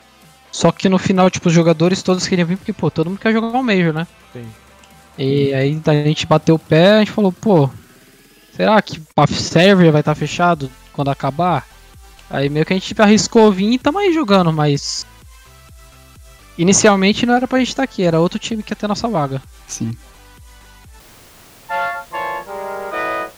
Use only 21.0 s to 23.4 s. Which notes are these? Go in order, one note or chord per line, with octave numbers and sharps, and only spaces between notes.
C#5 F5 A5
A#2 E3 F3 C#5 A5 C6
G3 G#3 A#4
A2 F#3 E4 B4 D#5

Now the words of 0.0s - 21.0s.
Só que no final, tipo, os jogadores todos queriam vir porque, pô, todo mundo quer jogar um Major, né? Sim. E aí a gente bateu o pé, a gente falou, pô, será que o server vai estar fechado quando acabar? Aí meio que a gente arriscou vir e tamo aí jogando, mas. Inicialmente não era pra gente estar aqui, era outro time que ia ter nossa vaga. Sim.